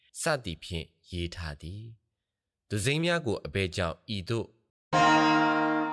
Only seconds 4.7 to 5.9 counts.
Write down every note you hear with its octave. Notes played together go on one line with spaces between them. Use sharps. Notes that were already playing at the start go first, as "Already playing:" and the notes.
D#3 A#3 C4